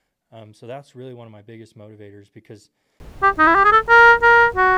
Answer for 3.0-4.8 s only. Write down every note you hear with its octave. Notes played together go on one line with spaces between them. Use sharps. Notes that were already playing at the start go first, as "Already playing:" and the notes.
G4
D#4
E4
G4
G#4
A4
A#4
A#4
F#4